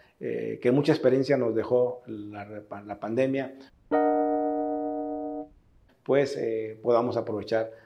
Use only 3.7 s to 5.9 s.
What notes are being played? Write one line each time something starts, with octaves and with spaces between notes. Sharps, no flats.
D4 A#4 D#5 F#5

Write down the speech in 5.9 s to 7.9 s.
pues podamos aprovechar